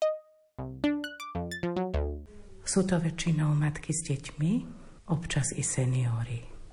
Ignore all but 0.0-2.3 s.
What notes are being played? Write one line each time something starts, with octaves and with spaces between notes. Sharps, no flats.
D#5
C2
D4
F#6
D6
F2
A6
F3
F#3
D2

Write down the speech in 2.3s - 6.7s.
Sú to väčšinou matky s deťmi, občas i seniory.